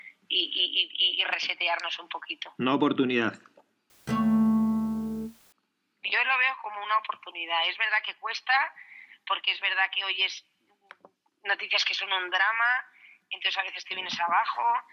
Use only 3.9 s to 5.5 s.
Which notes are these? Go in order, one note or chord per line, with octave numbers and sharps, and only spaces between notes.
D#2 A3 C#5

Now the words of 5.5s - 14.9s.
yo lo veo como una oportunidad. Es verdad que cuesta, porque es verdad que oyes noticias que son un drama, entonces a veces te vienes abajo,